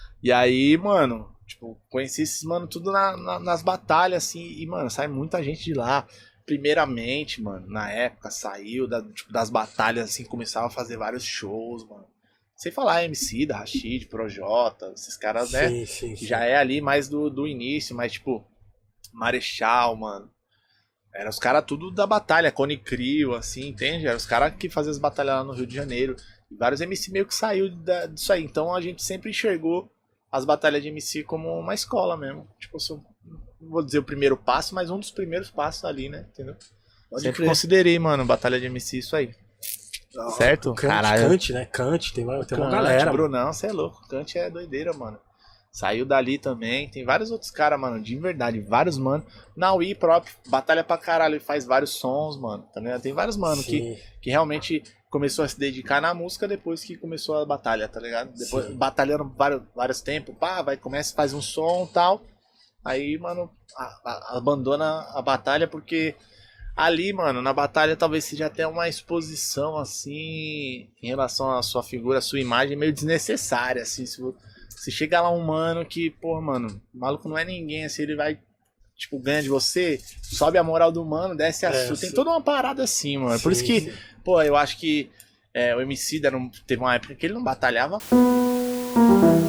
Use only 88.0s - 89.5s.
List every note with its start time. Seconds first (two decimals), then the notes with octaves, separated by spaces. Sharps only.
88.12 B3
88.96 A#3
89.09 G3
89.22 E3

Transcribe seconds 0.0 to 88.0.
E aí, mano, tipo, conheci esses mano tudo na- na- nas batalhas, assim, e, mano, sai muita gente de lá. Primeiramente, mano, na época, saiu da- tipo, das batalhas, assim, começava a fazer vários shows, mano. Sem falar MC, da Rashid, Projota, esses caras, né? Sim, sim, que sim. já é ali mais do, do início, mas tipo, Marechal, mano. Era os caras tudo da batalha, Cone Crio, assim, entende? Era os caras que faziam as batalhas lá no Rio de Janeiro. E vários MC meio que saiu da- disso aí. Então a gente sempre enxergou as batalhas de MC como uma escola mesmo. Tipo, não vou dizer o primeiro passo, mas um dos primeiros passos ali, né? Entendeu? Pode sempre crer. considerei, mano, batalha de MC isso aí. certo? Cante, Cante, né? Cante, tem uma, tem uma Kant, galera. mano. Brunão, você é louco. Kant é doideira, mano. Saiu dali também. Tem vários outros caras, mano, de verdade. Vários, mano. Na Wii próprio, batalha pra caralho. Faz vários sons, mano. Tá ligado? Tem vários, mano, que, Sim. que realmente começou a se dedicar na música depois que começou a batalha, tá ligado? Depois, Sim. batalhando vários, vários tempos. Pá, vai, começa, faz um som e tal. Aí, mano, a- a- abandona a batalha porque ali, mano, na batalha talvez seja até uma exposição, assim, em relação à sua figura, à sua imagem, meio desnecessária, assim. Se, se chega lá um mano que, pô, mano, o maluco não é ninguém, assim, ele vai, tipo, ganha de você, sobe a moral do mano, desce a É, sua. Tem sim. toda uma parada assim, mano. Por isso Sim, que, sim. pô, eu acho que é, o MC não, teve uma época que ele não batalhava